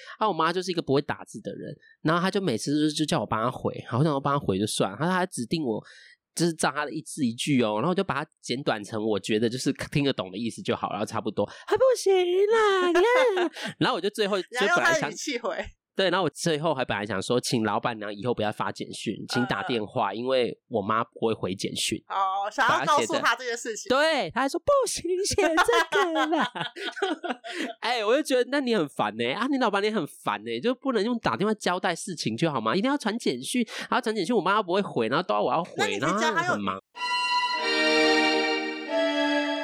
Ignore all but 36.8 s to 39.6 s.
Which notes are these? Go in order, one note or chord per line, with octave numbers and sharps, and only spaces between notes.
B5 F6
A#3 D#4 G4 F6 A#6 D7
D4 E5 G#6